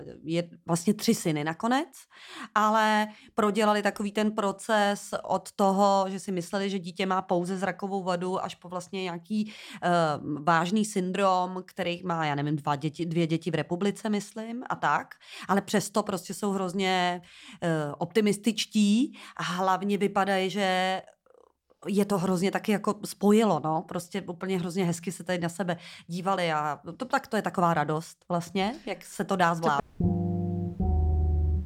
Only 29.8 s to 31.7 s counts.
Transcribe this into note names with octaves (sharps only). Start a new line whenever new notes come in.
G2 F3
G1 D#2 F#3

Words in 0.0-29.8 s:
je vlastně tři syny nakonec, ale prodělali takový ten proces od toho, že si mysleli, že dítě má pouze zrakovou vadu, až po vlastně nějaký vážný syndrom, který má, já nevím, dva děti, dvě děti v republice, myslím, a tak, ale přesto prostě jsou hrozně optimističtí a hlavně vypadají, že je to hrozně taky jako spojilo, no, prostě úplně hrozně hezky se tady na sebe dívali a to, tak to je taková radost vlastně, jak se to dá zvládnout.